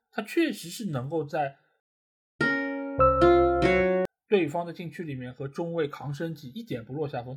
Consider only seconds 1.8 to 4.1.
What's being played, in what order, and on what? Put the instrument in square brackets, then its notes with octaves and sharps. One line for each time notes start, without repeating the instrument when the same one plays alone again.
[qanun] C#4 A#4
[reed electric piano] C2 C5 E6
[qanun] F4
F#3 F#4 C#5